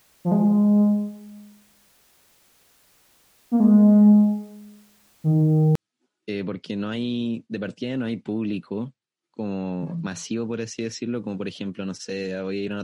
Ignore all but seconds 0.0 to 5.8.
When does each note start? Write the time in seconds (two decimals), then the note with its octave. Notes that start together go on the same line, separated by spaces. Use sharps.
0.25 F3
0.32 G#3
3.52 A#3
3.60 G#3
5.24 D#3